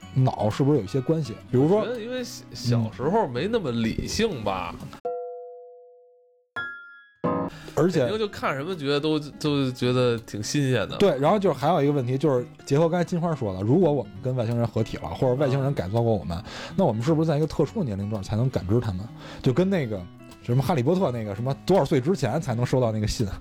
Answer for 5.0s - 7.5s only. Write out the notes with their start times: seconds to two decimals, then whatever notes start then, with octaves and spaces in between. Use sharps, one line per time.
5.05 B4 F5
6.56 F6 G#6
7.24 A1 F#2 D#4 B4 C6 D#6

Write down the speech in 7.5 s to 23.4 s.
而且就看什么觉得都都觉得挺新鲜的。对，然后就是还有一个问题，就是结合刚才金花说的，如果我们跟外星人合体了，或者外星人改造过我们，那我们是不是在一个特殊的年龄段才能感知他们？就跟那个什么哈利波特那个什么多少岁之前才能收到那个信？